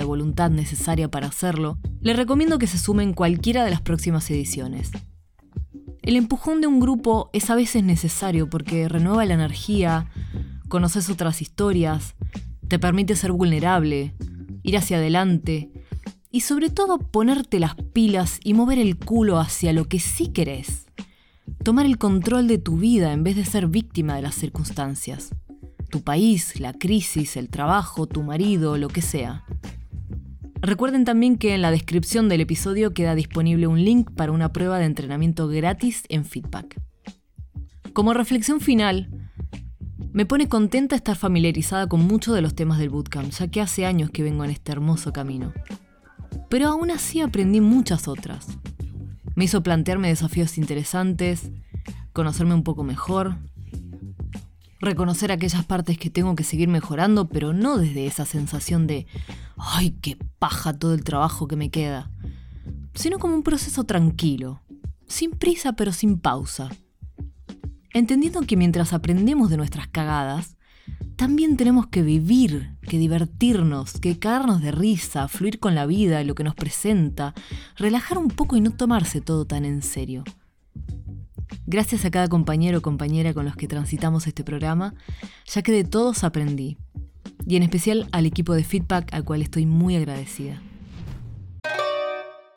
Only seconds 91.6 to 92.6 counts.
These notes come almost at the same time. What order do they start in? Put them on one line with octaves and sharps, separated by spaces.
D#4 G#4 F#4 D5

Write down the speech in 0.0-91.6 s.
voluntad necesaria para hacerlo, le recomiendo que se sume en cualquiera de las próximas ediciones. El empujón de un grupo es a veces necesario porque renueva la energía, conoces otras historias, te permite ser vulnerable, ir hacia adelante y sobre todo ponerte las pilas y mover el culo hacia lo que sí querés. Tomar el control de tu vida en vez de ser víctima de las circunstancias. Tu país, la crisis, el trabajo, tu marido, lo que sea. Recuerden también que en la descripción del episodio queda disponible un link para una prueba de entrenamiento gratis en feedback. Como reflexión final, me pone contenta estar familiarizada con muchos de los temas del bootcamp, ya que hace años que vengo en este hermoso camino. Pero aún así aprendí muchas otras. Me hizo plantearme desafíos interesantes, conocerme un poco mejor, reconocer aquellas partes que tengo que seguir mejorando, pero no desde esa sensación de, ay, qué paja todo el trabajo que me queda, sino como un proceso tranquilo, sin prisa pero sin pausa. Entendiendo que mientras aprendemos de nuestras cagadas, también tenemos que vivir, que divertirnos, que caernos de risa, fluir con la vida, lo que nos presenta, relajar un poco y no tomarse todo tan en serio. Gracias a cada compañero o compañera con los que transitamos este programa, ya que de todos aprendí, y en especial al equipo de feedback al cual estoy muy agradecida.